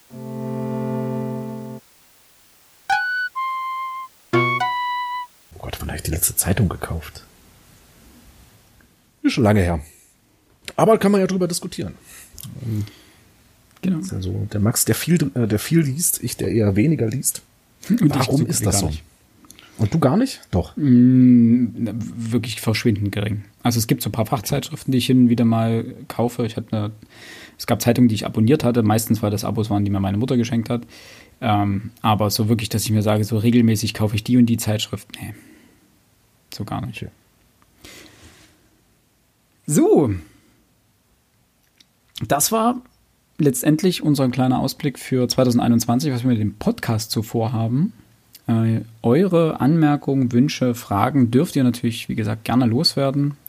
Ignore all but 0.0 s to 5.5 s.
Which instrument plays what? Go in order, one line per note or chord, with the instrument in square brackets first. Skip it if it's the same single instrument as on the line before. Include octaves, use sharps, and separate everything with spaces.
[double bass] C3 A3
[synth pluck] G5 G#5 [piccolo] F#6
[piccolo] C6
[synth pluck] B2 F4 [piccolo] C#6
[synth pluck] F#5 [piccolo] B5